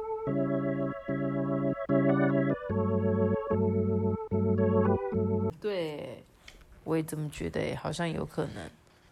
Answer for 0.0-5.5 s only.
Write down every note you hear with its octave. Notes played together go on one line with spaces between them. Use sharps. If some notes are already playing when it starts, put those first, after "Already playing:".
Already playing: A4
C#3 G3 C#4 E4 C#5 E5
C#3 G3 C#4 E4
C#3 G3 C#4 E4 C#5 E5
D5 F#5
C#5 E5
B4 D5
G2 F#3 A3 A4 C#5
G2 F#3 A3 A4
G2 F#3 A3 A4
A4 C#5
G4 B4
G2 F#3 A3 A4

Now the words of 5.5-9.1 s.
对，我也这么觉得，好像有可能。